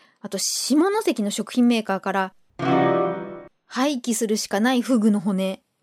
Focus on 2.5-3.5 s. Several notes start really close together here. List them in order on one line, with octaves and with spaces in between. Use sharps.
F3 E3 F#4 G3 D#4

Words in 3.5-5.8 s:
廃棄するしかないフグの骨、